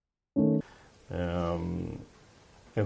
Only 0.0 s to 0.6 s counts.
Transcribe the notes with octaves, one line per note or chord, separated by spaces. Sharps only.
D#3 A3 C#4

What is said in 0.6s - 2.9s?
Ehm, en